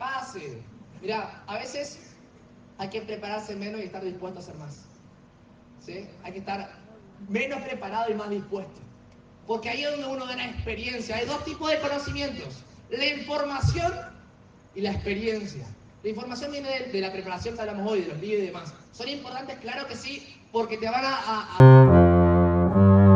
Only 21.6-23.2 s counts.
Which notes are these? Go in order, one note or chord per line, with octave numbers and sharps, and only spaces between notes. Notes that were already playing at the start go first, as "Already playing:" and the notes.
Already playing: C3
F2
G2